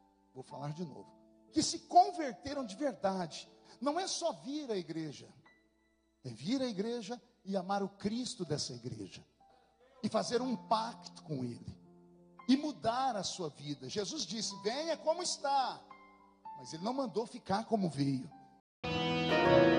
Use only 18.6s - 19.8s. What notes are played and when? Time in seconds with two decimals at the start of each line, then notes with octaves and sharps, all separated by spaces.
18.84 E2 G#2 B3
19.29 F4 A#4 D#5
19.45 E2 A2 C3 C#5